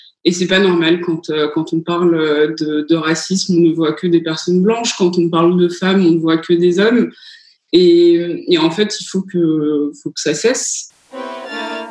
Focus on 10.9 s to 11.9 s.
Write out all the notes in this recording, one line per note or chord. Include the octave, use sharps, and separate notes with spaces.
B3 C4 E4 G4 B4 C#5
A3 A#3 D4 E4 F6 A6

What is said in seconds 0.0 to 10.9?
Et c'est pas normal quand quand on parle de, racisme, on ne voit que des personnes blanches. Quand on parle de femmes, on ne voit que des hommes. Et, et, en fait, il faut que, faut que ça cesse.